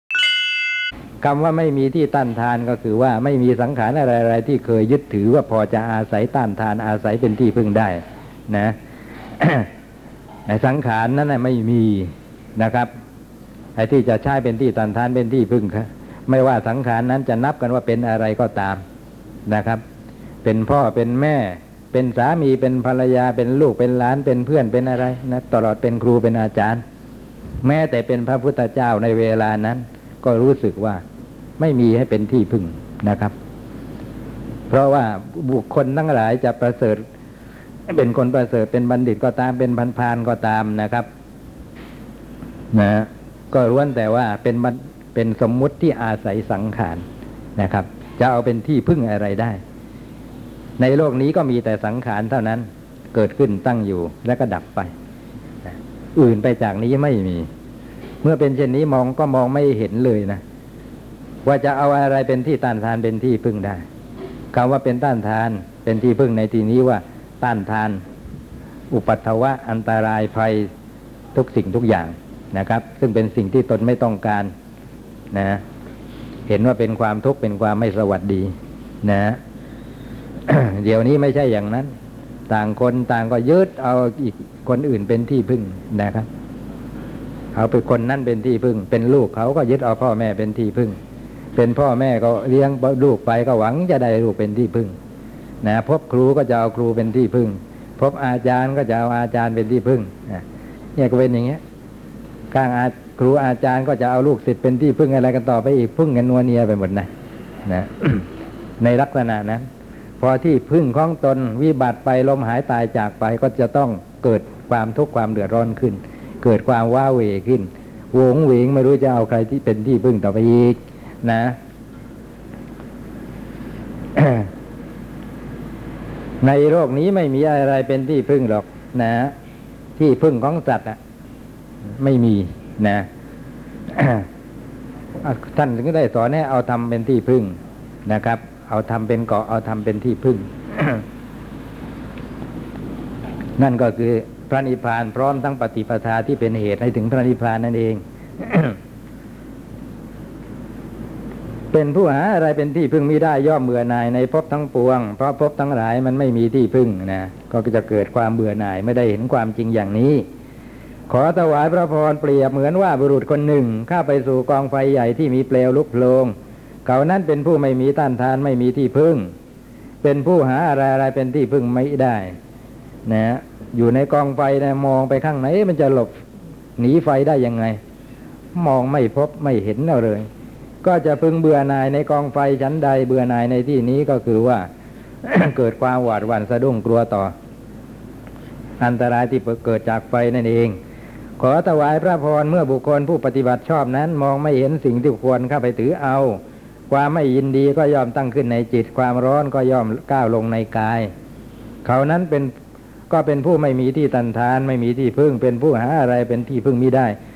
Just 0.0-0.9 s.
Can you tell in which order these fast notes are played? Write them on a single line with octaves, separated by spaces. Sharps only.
E7 F#6 F#7 C7